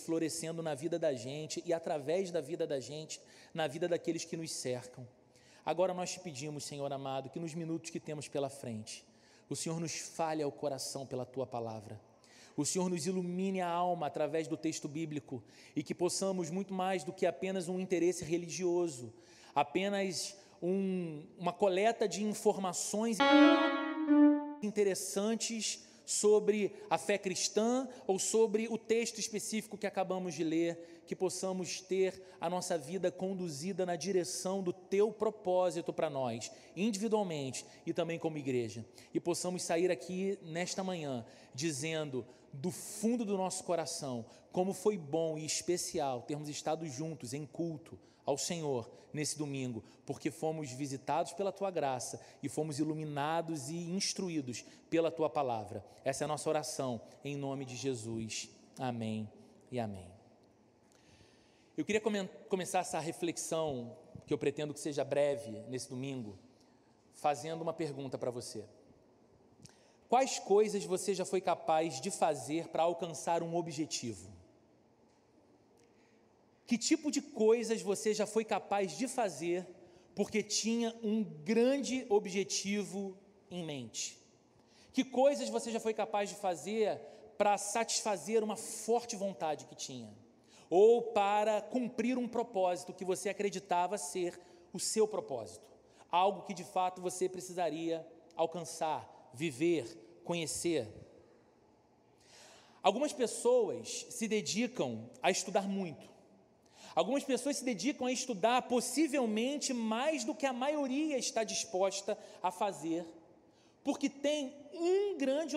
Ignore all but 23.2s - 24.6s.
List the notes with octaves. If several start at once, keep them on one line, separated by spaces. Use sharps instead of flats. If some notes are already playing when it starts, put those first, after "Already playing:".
Already playing: C#4
D4
E4
D#4
D4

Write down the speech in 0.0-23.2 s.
florescendo na vida da gente e através da vida da gente, na vida daqueles que nos cercam. Agora nós te pedimos, Senhor amado, que nos minutos que temos pela frente, o Senhor nos fale ao coração pela tua palavra. O Senhor nos ilumine a alma através do texto bíblico e que possamos, muito mais do que apenas um interesse religioso, apenas um, uma coleta de informações